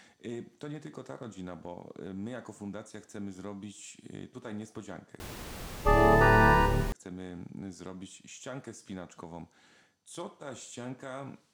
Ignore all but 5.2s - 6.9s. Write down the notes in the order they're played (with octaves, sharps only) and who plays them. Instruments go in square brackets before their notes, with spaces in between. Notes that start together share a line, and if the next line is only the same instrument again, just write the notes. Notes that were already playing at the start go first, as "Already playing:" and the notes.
[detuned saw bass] D1 [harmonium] A2 A5 [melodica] G#4 D5
[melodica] G4 B4 A#5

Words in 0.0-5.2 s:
Y, To nie tylko ta rodzina, bo y, my jako fundacja chcemy zrobić tutaj niespodziankę.